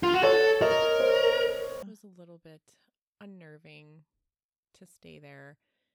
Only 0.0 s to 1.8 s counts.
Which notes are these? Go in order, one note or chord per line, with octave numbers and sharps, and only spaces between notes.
F4
F#4
A4 C#5
A#4 D#5
C5